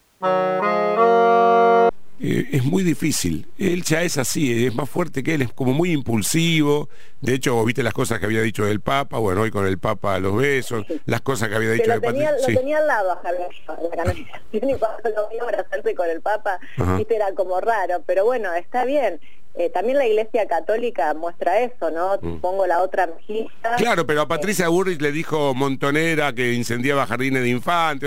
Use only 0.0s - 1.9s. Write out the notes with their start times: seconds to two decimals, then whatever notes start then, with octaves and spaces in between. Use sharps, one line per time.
0.23 D#3 F#3
0.60 F3 G#3
0.97 F#3 A#3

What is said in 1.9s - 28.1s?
eh, es muy difícil. Él ya es así, es más fuerte que él, es como muy impulsivo. De hecho, viste las cosas que había dicho del Papa, bueno, hoy con el Papa los besos, las cosas que había dicho del Papa. Lo tenía al lado a Javier, y cuando lo vio abrazarse con el Papa, viste, era como raro, pero bueno, está bien. Eh, también la Iglesia Católica muestra eso, ¿no? Mm. Pongo la otra mejilla. Claro, pero a Patricia Burrich le dijo Montonera que incendiaba jardines de infantes.